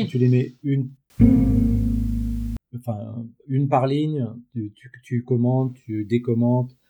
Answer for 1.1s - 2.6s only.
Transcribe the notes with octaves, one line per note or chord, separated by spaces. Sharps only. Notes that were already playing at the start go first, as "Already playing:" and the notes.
G#1 A#3 C4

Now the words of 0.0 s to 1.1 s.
si tu les mets une